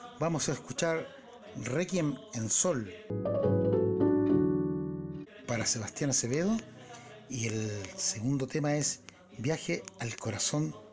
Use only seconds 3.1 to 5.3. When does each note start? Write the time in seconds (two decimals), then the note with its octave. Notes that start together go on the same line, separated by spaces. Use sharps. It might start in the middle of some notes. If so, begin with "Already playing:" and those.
Already playing: A1 G#2 F#3 G#4 B4
3.25 D5
3.34 C#5
3.43 A1 G#2 F#3 G#4 B4
3.64 B4
3.72 F#4 A4
4.00 D4 F#4
4.29 E2 D3 F#3 D4 F#4